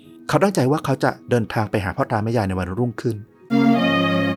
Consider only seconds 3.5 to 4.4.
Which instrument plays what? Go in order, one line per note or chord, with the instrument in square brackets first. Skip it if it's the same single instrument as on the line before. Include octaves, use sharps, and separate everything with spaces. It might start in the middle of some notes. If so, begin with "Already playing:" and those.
Already playing: [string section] C#3 A#3 F5
G#2 F3 C#4 D#5